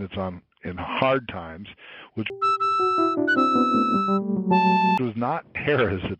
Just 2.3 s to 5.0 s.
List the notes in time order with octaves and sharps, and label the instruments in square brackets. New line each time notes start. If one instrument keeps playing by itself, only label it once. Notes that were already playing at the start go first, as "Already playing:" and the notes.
Already playing: [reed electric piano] G4
[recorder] E6
E6
[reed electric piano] F#4
E4
D4
[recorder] F#6
[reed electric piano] C4 [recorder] E6
[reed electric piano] B3
A3
G3
G3
A3
F#3
[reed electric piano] F#3 [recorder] A5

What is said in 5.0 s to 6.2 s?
was not Harrah's at